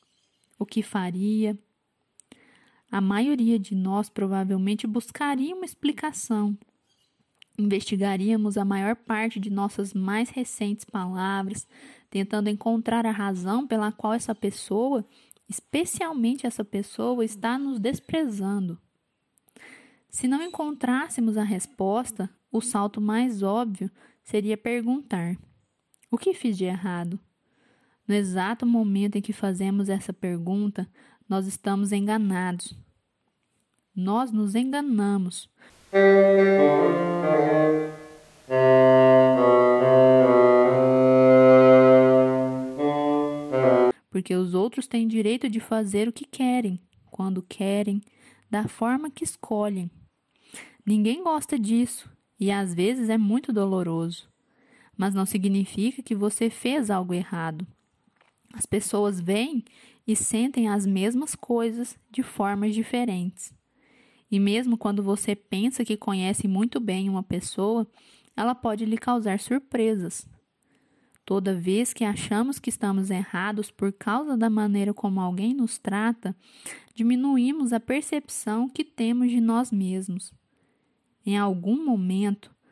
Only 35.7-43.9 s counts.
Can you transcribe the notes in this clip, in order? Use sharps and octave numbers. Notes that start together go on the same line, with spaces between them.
G3
G3
G3
D3
F3
D#3
D3
D#3
C3
B2
C3
B2
C3
D3
C3
B2